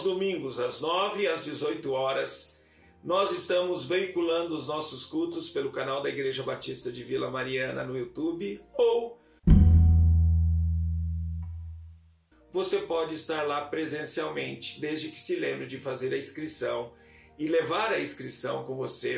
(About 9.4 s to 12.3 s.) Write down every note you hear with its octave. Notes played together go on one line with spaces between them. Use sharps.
E2 B3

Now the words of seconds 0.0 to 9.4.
domingos, às 9 e às 18 horas, nós estamos veiculando os nossos cultos pelo canal da Igreja Batista de Vila Mariana no YouTube ou